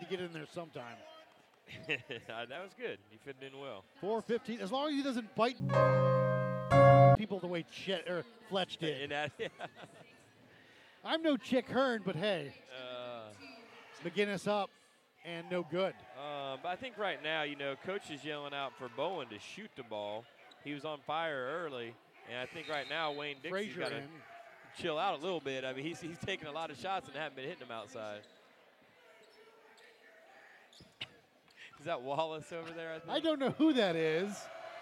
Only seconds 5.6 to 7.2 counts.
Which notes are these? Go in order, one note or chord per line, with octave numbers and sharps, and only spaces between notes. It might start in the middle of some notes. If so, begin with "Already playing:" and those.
Already playing: C3 F#3 C#4
C#5
C5 D#5
C3 F#3 C#4 C#5 F5